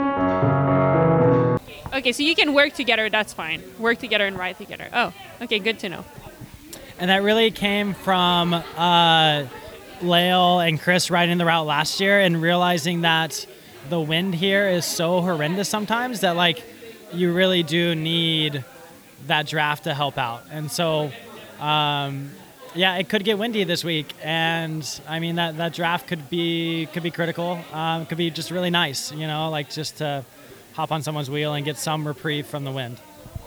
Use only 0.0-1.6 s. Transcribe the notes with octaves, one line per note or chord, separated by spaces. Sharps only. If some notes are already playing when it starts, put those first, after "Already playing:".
Already playing: C#4
F#2
C#3
F#2
E3
B2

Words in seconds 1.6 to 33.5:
Okay, so you can work together, that's fine. Work together and ride together. Oh, okay, good to know. And that really came from uh, Lael and Chris riding the route last year and realizing that the wind here is so horrendous sometimes that like you really do need that draft to help out. And so, um, yeah, it could get windy this week, and I mean that that draft could be could be critical. Um, could be just really nice, you know, like just to hop on someone's wheel and get some reprieve from the wind.